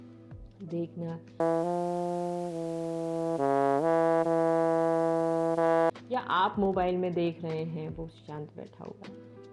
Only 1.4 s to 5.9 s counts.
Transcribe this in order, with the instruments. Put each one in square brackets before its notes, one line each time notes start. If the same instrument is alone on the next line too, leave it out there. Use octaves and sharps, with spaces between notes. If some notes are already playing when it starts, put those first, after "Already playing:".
Already playing: [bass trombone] E3
F3
E3
C#3
E3
E3
E3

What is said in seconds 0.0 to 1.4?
देखना,